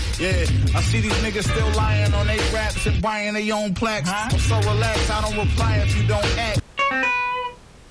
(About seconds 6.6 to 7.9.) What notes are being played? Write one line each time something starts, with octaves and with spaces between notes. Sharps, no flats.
C#5
C4
B4